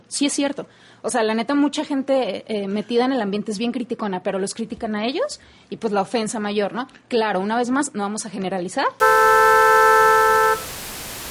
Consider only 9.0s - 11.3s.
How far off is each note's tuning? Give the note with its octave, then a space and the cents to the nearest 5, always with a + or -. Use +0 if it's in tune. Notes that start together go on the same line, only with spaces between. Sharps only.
A4 +0 C5 -25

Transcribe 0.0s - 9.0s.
Sí es cierto. O sea, la neta mucha gente eh, metida en el ambiente es bien criticona, pero los critican a ellos y pues la ofensa mayor, ¿no? Claro, una vez más, no vamos a generalizar.